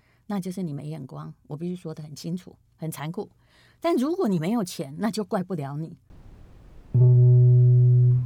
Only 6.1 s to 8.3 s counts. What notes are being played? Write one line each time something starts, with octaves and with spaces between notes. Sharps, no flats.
B2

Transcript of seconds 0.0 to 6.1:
那就是你没眼光。我必须说的很清楚，很残酷。但如果你没有钱，那就怪不了你。